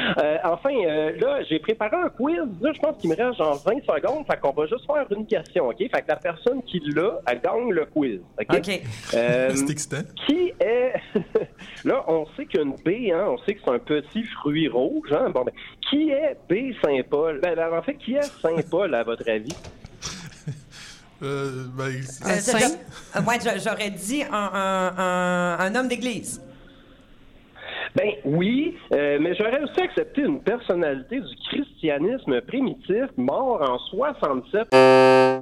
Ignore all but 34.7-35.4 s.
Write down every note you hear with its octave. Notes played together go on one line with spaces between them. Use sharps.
C3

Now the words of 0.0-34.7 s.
Euh, enfin, euh, là, j'ai préparé un quiz. Là, je pense qu'il me reste genre 20 secondes. Fait qu'on va juste faire une question, OK? Fait que la personne qui l'a, elle gagne le quiz. OK? Euh, C'est excitant. qui est... là, on sait qu'une baie, hein, on sait que c'est un petit fruit rouge. Hein? Bon, ben, qui est baie Saint-Paul? Ben, ben, en fait, qui est Saint-Paul, à votre avis? Euh, ben, euh, euh, ouais, j'a- j'aurais dit un, un- un- un homme d'église. Ben oui, euh, mais j'aurais aussi accepté une personnalité du christianisme primitif mort en 67